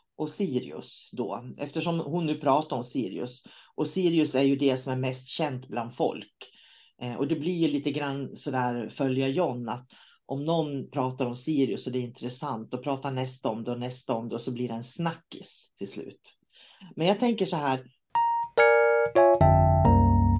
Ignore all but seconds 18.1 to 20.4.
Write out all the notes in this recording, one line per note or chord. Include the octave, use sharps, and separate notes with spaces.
A#5
A#4 D5 G#5 F6 G#6 C#7
F4 C#5 E5 G#5
G1 F2 D3 E5 G5 A5
C2 F#2 A#3 A#5